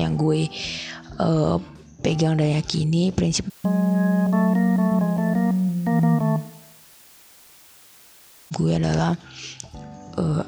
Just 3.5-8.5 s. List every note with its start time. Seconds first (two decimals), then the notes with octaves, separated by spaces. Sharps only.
3.64 F#3 G#3
4.33 A3
4.55 A#3
4.78 A3
4.91 F#3
5.01 F3 G#3
5.18 A3
5.34 F#3 A#3
5.69 F3
5.87 A#3
5.92 E3
6.03 A#3
6.14 D#3
6.20 A3